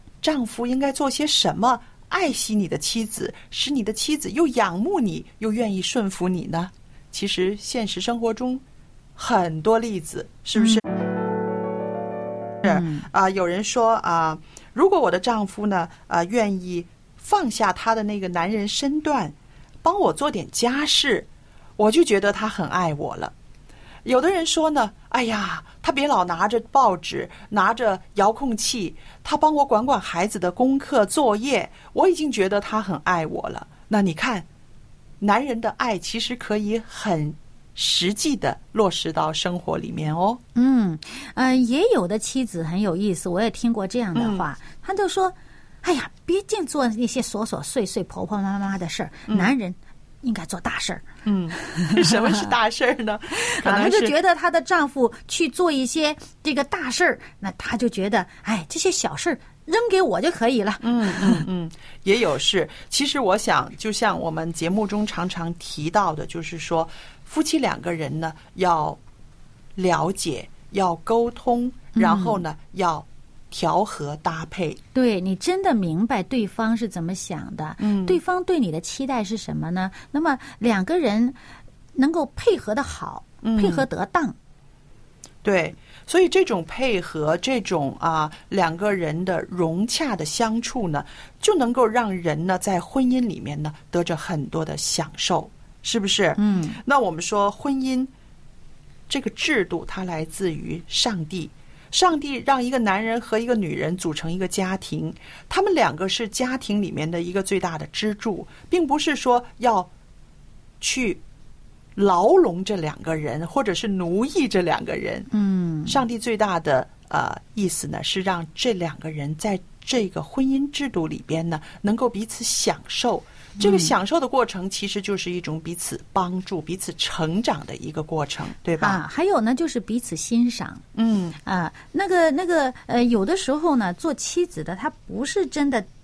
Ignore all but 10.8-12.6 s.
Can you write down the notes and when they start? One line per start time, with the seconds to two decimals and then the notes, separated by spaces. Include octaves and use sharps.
10.84 A2 F#3 A3 D5
11.00 B4
11.16 A4
11.28 A4
11.32 B4
11.48 C#5
11.64 C#5
11.79 D5
11.95 F5
12.11 D5
12.27 D5
12.42 F5